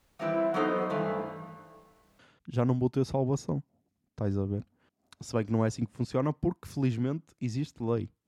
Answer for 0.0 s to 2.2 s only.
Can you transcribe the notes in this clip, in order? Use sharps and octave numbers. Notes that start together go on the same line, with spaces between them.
E3 G3 C4 E4 B4
F#3 B3 D#4 A4 C5
G2 E3 A3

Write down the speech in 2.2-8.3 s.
já não vou ter salvação. Estás a ver? Se bem que não é assim que funciona, porque felizmente existe lei.